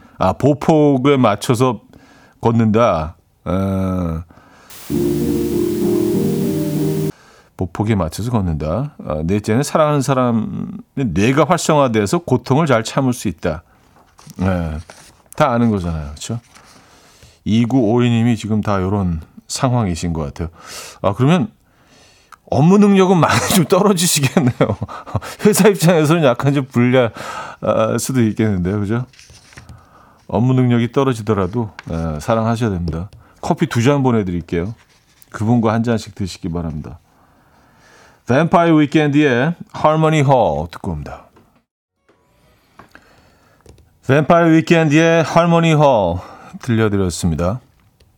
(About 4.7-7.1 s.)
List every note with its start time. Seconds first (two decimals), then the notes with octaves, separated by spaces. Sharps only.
4.89 D2 D3 F3 A#3
5.20 D2 D3 F3 A#3
5.51 A#2 F3 G#3 D#4 G4
5.81 A#2 F3 G#3 D#4 G4
6.12 G2 D#3 G3 A#3 D4
6.41 G2 D#3 G3 A#3 D4
6.72 G2 D#3 G#3 D#4 G4